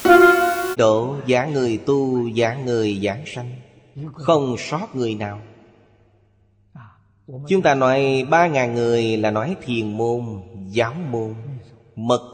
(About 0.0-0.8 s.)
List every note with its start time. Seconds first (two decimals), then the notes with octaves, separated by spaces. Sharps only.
0.05 F4 F#4
0.19 F4